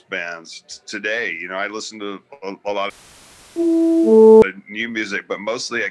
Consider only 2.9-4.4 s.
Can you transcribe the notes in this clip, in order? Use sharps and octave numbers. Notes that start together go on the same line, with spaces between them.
E4
A3